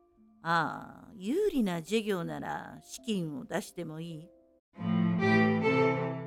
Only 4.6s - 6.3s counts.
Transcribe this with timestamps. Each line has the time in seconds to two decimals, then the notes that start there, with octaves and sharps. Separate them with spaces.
4.76 A2 F3
5.19 A2 E3 G4
5.62 C3 E3 A4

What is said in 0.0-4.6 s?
ああ、有利な事業なら資金を出してもいい。